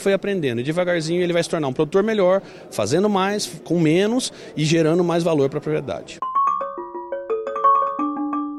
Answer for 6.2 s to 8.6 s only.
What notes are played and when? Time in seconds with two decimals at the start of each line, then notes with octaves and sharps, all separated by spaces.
6.22 C6
6.35 C#6
6.47 D6
6.61 C#5 D#6
6.78 F4
6.94 F4
7.12 C#5
7.30 A4 D#6
7.47 C#5 D#6
7.56 D6
7.64 C#5 C#6
7.75 D6
7.82 C#5 D#6
7.99 D4 D6
8.17 D4
8.33 D4 D6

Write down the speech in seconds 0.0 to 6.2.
foi aprendendo. E devagarzinho ele vai se tornar um produtor melhor, fazendo mais, com menos e gerando mais valor para a propriedade.